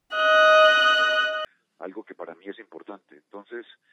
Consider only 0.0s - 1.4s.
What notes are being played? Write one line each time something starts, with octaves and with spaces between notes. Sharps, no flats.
D#5 F#6